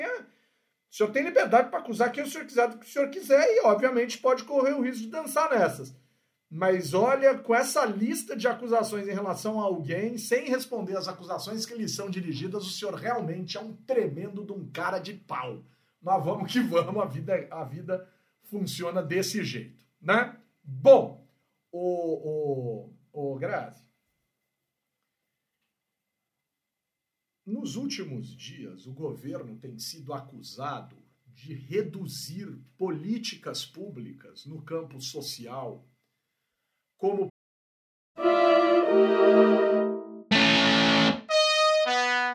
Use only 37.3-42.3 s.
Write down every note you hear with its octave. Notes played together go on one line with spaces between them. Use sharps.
E4 F4 D5 E5
A3 E4 G4 A#4 D#5
A3 C#4
D#5
B3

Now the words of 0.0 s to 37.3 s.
a, o senhor tem liberdade para acusar quem o senhor quiser do que o senhor quiser e, obviamente, pode correr o risco de dançar nessas. Mas olha, com essa lista de acusações em relação a alguém, sem responder as acusações que lhe são dirigidas, o senhor realmente é um tremendo de um cara de pau. Mas vamos que vamos, a vida, a vida funciona desse jeito, né? Bom, o, o, o Grazi, Nos últimos dias, o governo tem sido acusado de reduzir políticas públicas no campo social, como,